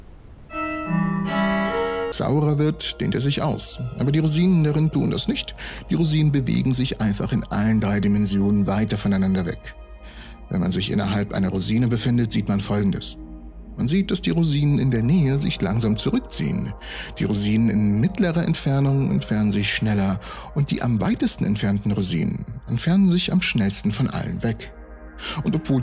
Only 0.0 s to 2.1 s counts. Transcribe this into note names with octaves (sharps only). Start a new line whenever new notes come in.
D#4 E5
E3 G3
G3 C#4 E4
A#4